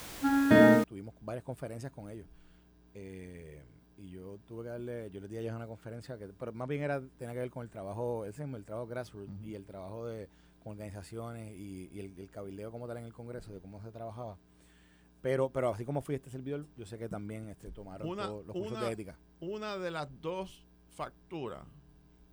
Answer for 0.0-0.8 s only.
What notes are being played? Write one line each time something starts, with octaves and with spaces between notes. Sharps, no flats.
C#4
B2 A3 A#3 D#4